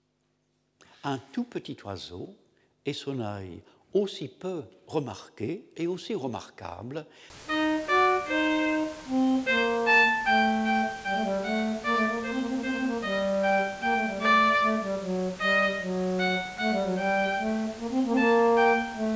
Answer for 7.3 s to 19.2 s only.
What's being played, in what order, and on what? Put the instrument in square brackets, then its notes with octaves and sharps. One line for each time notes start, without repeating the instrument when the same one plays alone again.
[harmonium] D#4 [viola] D#5
[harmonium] F#4 [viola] D5
[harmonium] D#4 [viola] C5
[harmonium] C4
[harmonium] A#3 [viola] C5
[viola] A5
[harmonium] A3 [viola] G5
[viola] G5
[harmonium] G3 [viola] G5
[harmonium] A3
G3
[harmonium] A3 [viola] F#5
[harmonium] A#3 [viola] D5
[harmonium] A3
A#3
[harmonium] A#3 [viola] C5
[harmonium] C4
A#3
C4
A#3
[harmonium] C4 [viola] C5
[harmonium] A#3
C4
A#3
[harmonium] G3 [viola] D#5
[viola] G5
[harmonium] A#3 [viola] G5
[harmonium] A3
G3
[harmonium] A3 [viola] D5
[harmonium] A3
G3
F#3
[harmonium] G3 [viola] D#5
[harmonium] F#3
[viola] F#5
[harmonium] A3 [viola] F#5
[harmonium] G3
F#3
[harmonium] G3 [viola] G5
[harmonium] A3
A#3
C4
A#3
C4
[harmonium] A#3 [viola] A5
[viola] G5
[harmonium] A3